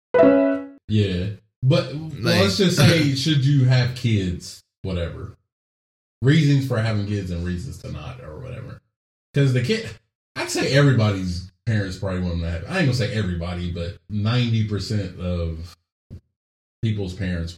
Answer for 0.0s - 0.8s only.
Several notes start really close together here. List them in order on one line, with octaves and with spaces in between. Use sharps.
B4 E5 C#4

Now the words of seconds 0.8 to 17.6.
Yeah, but Like- let's just say, should you have kids? Whatever reasons for having kids and reasons to not, or whatever. Because the kid, I'd say everybody's parents probably want them to have. I ain't gonna say everybody, but ninety percent of people's parents